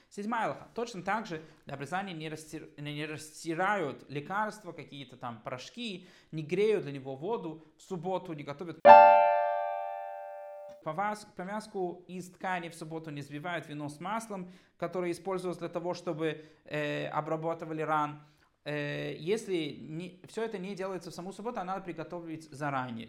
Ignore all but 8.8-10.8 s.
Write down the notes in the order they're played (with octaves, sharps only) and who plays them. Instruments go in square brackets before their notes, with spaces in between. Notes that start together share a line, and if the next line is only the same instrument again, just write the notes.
[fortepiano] D5 F5 G5 A5